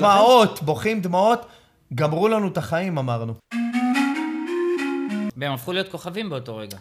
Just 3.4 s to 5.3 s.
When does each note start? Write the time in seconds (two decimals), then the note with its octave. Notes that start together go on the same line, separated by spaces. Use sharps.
3.52 A#3
3.73 B3
3.94 C#4
4.15 D#4
4.46 F4
4.78 C#4
5.09 G#3